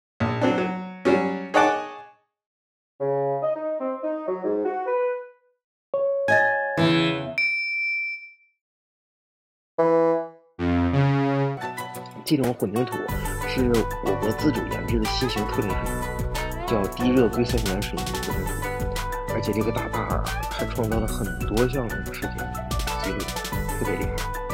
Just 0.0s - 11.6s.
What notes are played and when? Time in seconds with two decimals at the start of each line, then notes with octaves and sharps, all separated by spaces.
0.20 A#1
0.41 F#3 C4 D4
0.58 F#3
1.05 F#3 G3 C#4
1.54 G#4 C#5 D#5 F#5 A5 D6
3.00 C#3
3.42 D#5
3.55 D#4
3.80 C4
4.02 D#4
4.27 F#3
4.44 G#2
4.65 F#4
4.86 B4
5.94 C#5
6.28 F#4 D#5 G#5 G#6 A6
6.77 E2 A#2 C#3 E3
7.38 D7
9.78 E3
10.58 F2
10.92 C#3